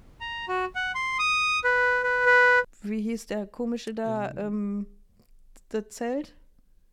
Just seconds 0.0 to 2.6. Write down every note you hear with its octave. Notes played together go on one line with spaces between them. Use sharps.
A#5
F#4
F#5
C6
D#6
B4
B4
B4